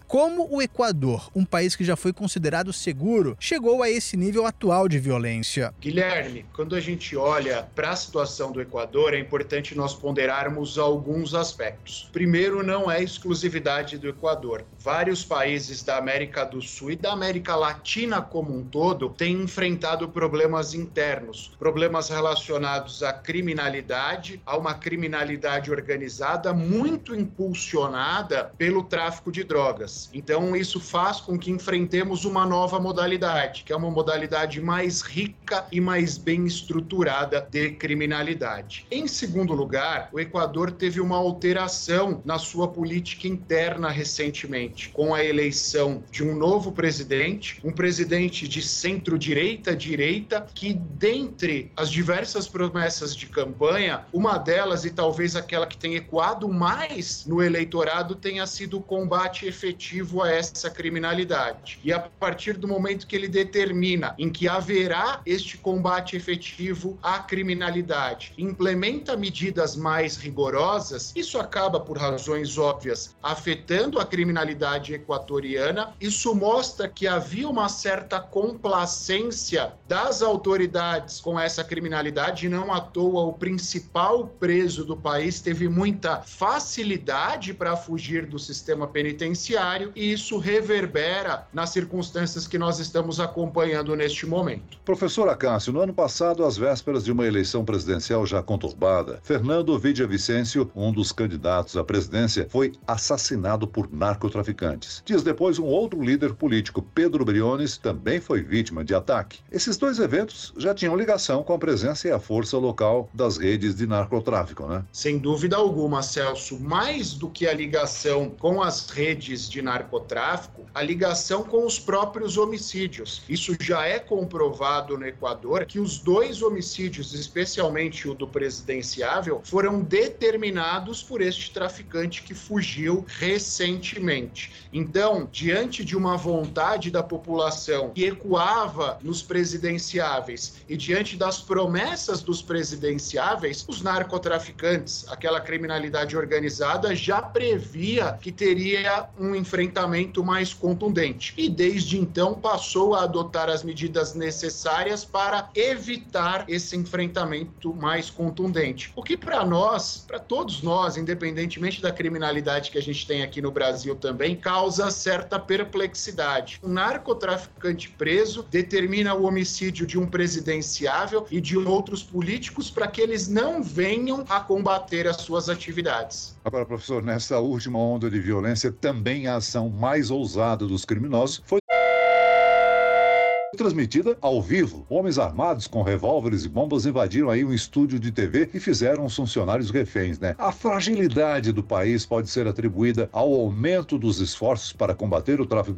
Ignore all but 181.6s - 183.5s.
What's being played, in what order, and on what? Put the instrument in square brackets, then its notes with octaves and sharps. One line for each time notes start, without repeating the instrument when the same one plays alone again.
[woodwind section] B4 E5 F5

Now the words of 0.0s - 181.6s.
Como o Equador um país que já foi considerado seguro, chegou a esse nível atual de violência. Guilherme, quando a gente olha para a situação do Equador, é importante nós ponderarmos alguns aspectos. Primeiro, não é exclusividade do Equador. Vários países da América do Sul e da América Latina como um todo têm enfrentado problemas internos, problemas relacionados à criminalidade, a uma criminalidade organizada muito impulsionada pelo tráfico de drogas. Então, isso faz com que enfrentemos uma nova modalidade, que é uma modalidade mais rica e mais bem estruturada de criminalidade. Em segundo lugar, o Equador teve uma alteração na sua política interna recentemente, com a eleição de um novo presidente, um presidente de centro-direita, direita, que dentre as diversas promessas de campanha, uma delas e talvez aquela que tem ecoado mais no eleitorado tenha sido o combate efetivo a essa criminalidade criminalidade. E a partir do momento que ele determina em que haverá este combate efetivo à criminalidade, implementa medidas mais rigorosas, isso acaba, por razões óbvias, afetando a criminalidade equatoriana. Isso mostra que havia uma certa complacência das autoridades com essa criminalidade, não à toa o principal preso do país teve muita facilidade para fugir do sistema penitenciário e isso reverberou reverbera nas circunstâncias que nós estamos acompanhando neste momento. Professor Acácio, no ano passado, às vésperas de uma eleição presidencial já conturbada, Fernando Vicencio, um dos candidatos à presidência, foi assassinado por narcotraficantes. Dias depois, um outro líder político, Pedro Briones, também foi vítima de ataque. Esses dois eventos já tinham ligação com a presença e a força local das redes de narcotráfico, né? Sem dúvida alguma, Celso. Mais do que a ligação com as redes de narcotráfico, a ligação com os próprios homicídios. Isso já é comprovado no Equador que os dois homicídios, especialmente o do presidenciável, foram determinados por este traficante que fugiu recentemente. Então, diante de uma vontade da população que ecoava nos presidenciáveis e diante das promessas dos presidenciáveis, os narcotraficantes, aquela criminalidade organizada já previa que teria um enfrentamento mais contundente. E desde então passou a adotar as medidas necessárias para evitar esse enfrentamento mais contundente. O que para nós, para todos nós, independentemente da criminalidade que a gente tem aqui no Brasil também, causa certa perplexidade. Um narcotraficante preso determina o homicídio de um presidenciável e de outros políticos para que eles não venham a combater as suas atividades. Agora, professor, nessa última onda de violência, também a ação mais ousada dos criminosos foi